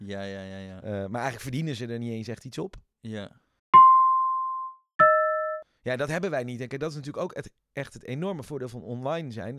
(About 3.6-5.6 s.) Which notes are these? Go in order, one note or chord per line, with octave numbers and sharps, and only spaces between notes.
C6
D#5 E6 A6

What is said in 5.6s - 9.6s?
Ja, dat hebben wij niet. En kijk, dat is natuurlijk ook het, echt het enorme voordeel van online zijn.